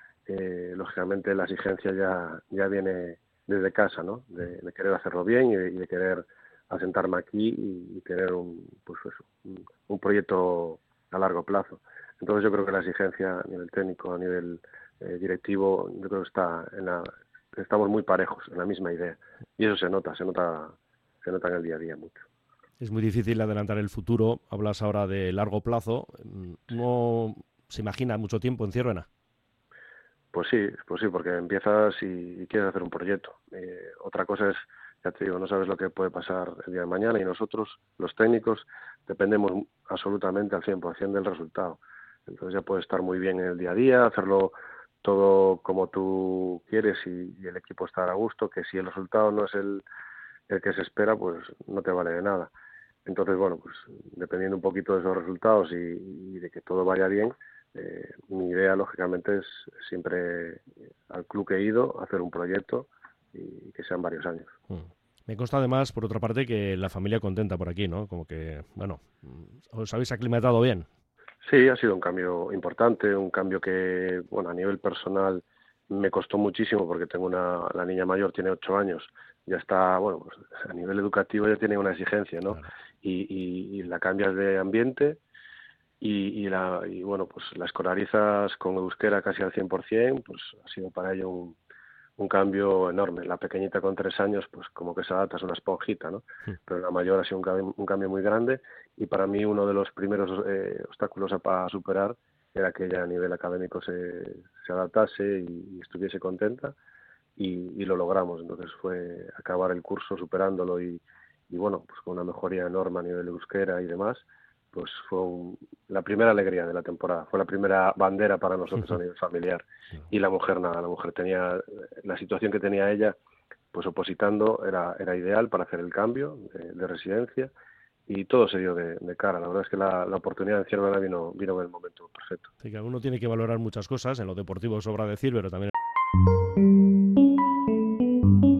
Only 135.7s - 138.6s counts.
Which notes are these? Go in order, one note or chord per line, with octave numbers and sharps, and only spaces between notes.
A#5
C6
F#2
A#4
G3
C#4
B5
A3
B3
G2
C#4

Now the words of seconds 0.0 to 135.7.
eh, lógicamente la exigencia ya, ya viene desde casa, ¿no? De, querer hacerlo bien y de, querer asentarme aquí y, tener un, pues un, proyecto a largo plazo. Entonces yo creo que la exigencia a nivel técnico, a nivel eh, directivo, yo creo que está en la, estamos muy parejos, en la misma idea. Y eso se nota, se nota, se nota en el día a día mucho. Es muy difícil adelantar el futuro. Hablas ahora de largo plazo. ¿No se imagina mucho tiempo en Ciervena? Pues sí, pues sí, porque empiezas y, quieres hacer un proyecto. Eh, otra cosa es, ya te digo, no sabes lo que puede pasar el día de mañana y nosotros, los técnicos, dependemos absolutamente al 100% del resultado. Entonces ya puedes estar muy bien en el día a día, hacerlo todo como tú quieres y, el equipo estar a gusto, que si el resultado no es el, el que se espera, pues no te vale de nada. Entonces, bueno, pues dependiendo un poquito de esos resultados y, de que todo vaya bien, eh, mi idea, lógicamente, es siempre al club que he ido hacer un proyecto y que sean varios años. Mm. Me consta además, por otra parte, que la familia contenta por aquí, ¿no? Como que, bueno, os habéis aclimatado bien. Sí, ha sido un cambio importante, un cambio que, bueno, a nivel personal me costó muchísimo porque tengo una, la niña mayor tiene ocho años, ya está, bueno, pues a nivel educativo ya tiene una exigencia, ¿no? Y, y, la cambias de ambiente y, y, la, y bueno, pues la escolarizas con euskera casi al 100%, pues ha sido para ello un, un cambio enorme. La pequeñita con tres años, pues como que se adapta, es una esponjita, ¿no? Pero la mayor ha sido un cambio, muy grande y para mí uno de los primeros eh, obstáculos a, superar era que ella a nivel académico se, se adaptase y, estuviese contenta y, lo logramos. Entonces fue acabar el curso superándolo y, y bueno, pues con una mejoría enorme a nivel de euskera y demás pues fue la primera alegría de la temporada, fue la primera bandera para nosotros a nivel familiar. Y la mujer nada, la mujer tenía la situación que tenía ella, pues opositando era, era ideal para hacer el cambio de, residencia y todo se dio de, cara. La verdad es que la, oportunidad de Ciervera vino, vino en el momento perfecto. Sí, que uno tiene que valorar muchas cosas, en lo deportivo sobra decir, pero también